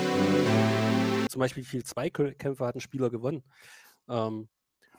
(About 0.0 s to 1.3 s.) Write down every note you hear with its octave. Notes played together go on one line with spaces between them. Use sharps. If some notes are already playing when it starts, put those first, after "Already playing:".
Already playing: D3 F#3 C4 F#4 B4
G2
A2 F#3 A3 C4 G4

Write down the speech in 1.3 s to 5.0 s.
zum Beispiel wie viele Zweikämpfe hat ein Spieler gewonnen? Ähm,